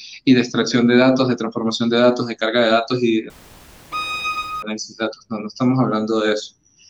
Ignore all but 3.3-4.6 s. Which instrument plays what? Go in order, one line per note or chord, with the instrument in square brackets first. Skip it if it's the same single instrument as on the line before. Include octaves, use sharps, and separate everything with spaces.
[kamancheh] D#6